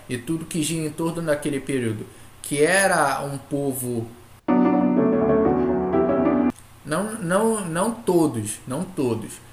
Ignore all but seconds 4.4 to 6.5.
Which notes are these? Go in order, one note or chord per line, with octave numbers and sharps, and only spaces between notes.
F#3 B3 D4
B3 D4
F#3
B3 D4
C#3 A3 C#4
A3 C#4
D2
A3 C#4
E2 D4 F#4
F#3
E2 E4 G4
C#4 E4
E2
B3 D4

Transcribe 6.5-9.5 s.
não, não, não todos, não todos.